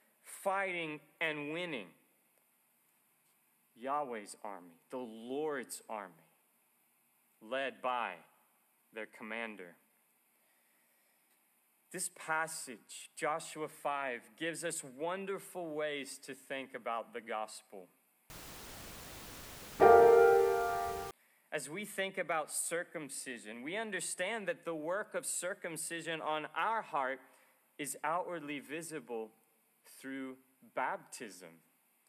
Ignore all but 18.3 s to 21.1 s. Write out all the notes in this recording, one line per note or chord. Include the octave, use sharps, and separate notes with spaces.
G4 A4 A#4 F5 G5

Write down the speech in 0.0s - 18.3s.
fighting and winning. Yahweh's army, the Lord's army, led by their commander. This passage, Joshua 5, gives us wonderful ways to think about the gospel.